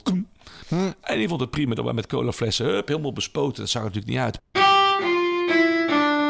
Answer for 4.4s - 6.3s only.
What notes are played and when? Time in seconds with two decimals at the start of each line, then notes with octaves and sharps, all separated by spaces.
4.55 G4
5.02 F4
5.48 E4
5.88 D4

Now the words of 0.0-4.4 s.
"Koem." En die vond het prima dat we met colaflessen hup, helemaal bespoten. Dat zag er natuurlijk niet uit.